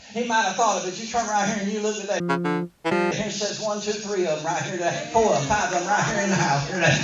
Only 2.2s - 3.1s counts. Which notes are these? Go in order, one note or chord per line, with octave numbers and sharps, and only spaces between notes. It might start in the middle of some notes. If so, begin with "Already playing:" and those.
Already playing: F3
C#3
D3
E3
F3 G3